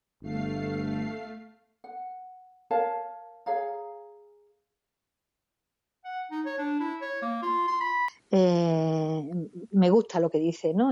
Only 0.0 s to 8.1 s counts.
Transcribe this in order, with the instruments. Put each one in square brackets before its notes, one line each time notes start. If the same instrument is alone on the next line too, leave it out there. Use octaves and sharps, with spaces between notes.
[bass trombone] G1 [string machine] A3 F5 C7
[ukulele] F#5
A#4 C#5 F5 A5
G#4 C#5 F5 A#5
[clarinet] F#5
D#4
C#5
D4
E4
C#5
A#3
F4
C6
B5